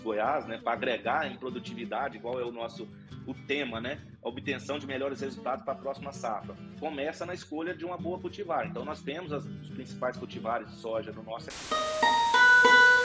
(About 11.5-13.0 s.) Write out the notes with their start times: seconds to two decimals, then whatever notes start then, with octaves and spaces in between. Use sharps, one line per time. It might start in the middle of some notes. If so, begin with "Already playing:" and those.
11.71 D#5
12.02 A#5
12.34 B4
12.65 B4